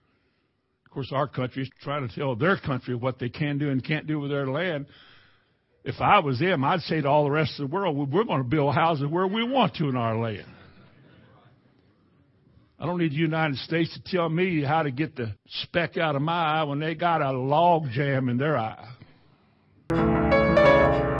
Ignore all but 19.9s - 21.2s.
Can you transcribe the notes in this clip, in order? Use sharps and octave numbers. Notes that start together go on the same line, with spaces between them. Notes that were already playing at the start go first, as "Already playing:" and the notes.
Already playing: B1 E3
D2
D2
D2 C#5
E3
D5
C#3 C#5
D5
B1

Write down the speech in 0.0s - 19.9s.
Of course, our country is trying to tell their country what they can do and can't do with their land. If I was them, I'd say to all the rest of the world, we're going to build houses where we want to in our land. I don't need the United States to tell me how to get the speck out of my eye when they got a log jam in their eye